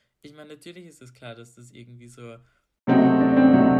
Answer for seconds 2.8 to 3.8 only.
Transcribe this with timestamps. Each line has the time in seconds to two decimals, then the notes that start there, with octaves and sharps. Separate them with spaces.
2.87 C3 F#3 A3 C4 D#4 F#4
3.20 D4
3.37 C4
3.53 C3 F#3 A3 D#4 F#4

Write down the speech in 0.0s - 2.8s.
ich meine, natürlich ist es klar, dass das irgendwie so